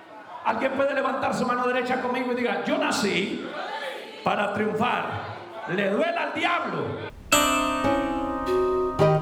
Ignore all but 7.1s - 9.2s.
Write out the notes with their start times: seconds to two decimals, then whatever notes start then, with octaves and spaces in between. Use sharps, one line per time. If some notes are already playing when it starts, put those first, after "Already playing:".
7.33 C4 D4 D#4 E5
7.84 C#4 E4
8.47 F#4
8.99 D#3 G4 D#5 B5